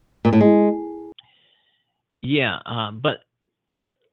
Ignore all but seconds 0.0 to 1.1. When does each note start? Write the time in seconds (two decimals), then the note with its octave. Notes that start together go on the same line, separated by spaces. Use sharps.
0.25 A#2
0.33 A2
0.41 G#3